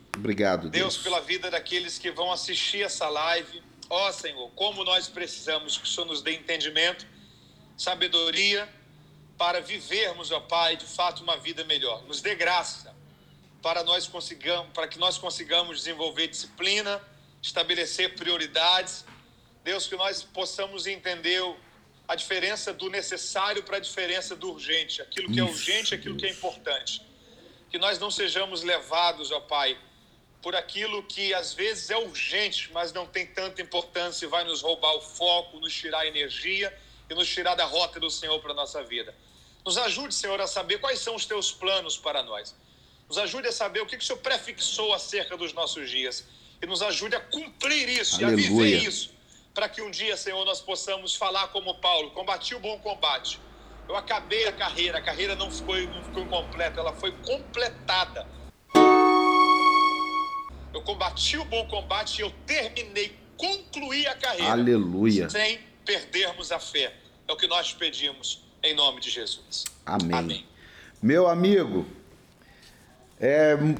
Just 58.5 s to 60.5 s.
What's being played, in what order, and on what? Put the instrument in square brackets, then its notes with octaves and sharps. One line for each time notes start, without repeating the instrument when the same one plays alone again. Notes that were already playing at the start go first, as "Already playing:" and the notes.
[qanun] D#4 F#4 A4 [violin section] C#6